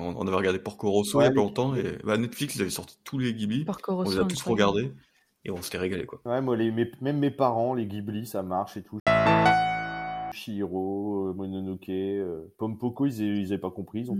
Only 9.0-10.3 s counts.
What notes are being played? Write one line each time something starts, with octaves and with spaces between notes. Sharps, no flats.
A1 E5
A2 E3 A5
F#5